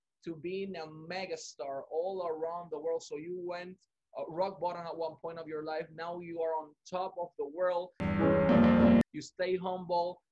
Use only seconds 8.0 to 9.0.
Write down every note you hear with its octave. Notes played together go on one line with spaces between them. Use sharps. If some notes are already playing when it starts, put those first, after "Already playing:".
Already playing: E2 G2
E3 G#3 C#4
F2 A#2 G3 A#3
F2
A#2 G3 A#3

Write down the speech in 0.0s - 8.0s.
to being a megastar all around the world. So you went uh, rock bottom at one point of your life. Now you are on top of the world.